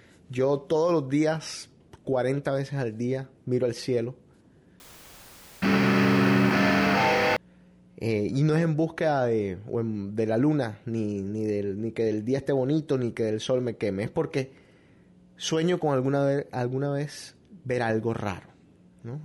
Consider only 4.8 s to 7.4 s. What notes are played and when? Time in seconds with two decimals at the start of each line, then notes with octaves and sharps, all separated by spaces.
5.63 G3 A3 C#4 F#4 A4
6.50 G3 C#4 D#4 A4 D#5 F5
6.94 B4 C5 D#5 G5 A5